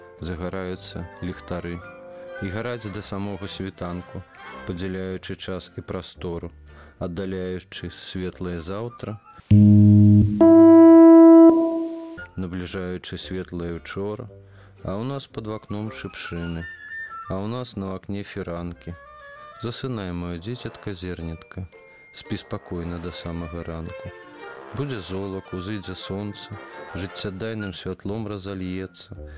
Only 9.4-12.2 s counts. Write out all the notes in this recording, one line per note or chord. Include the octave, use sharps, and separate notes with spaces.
G#2
E4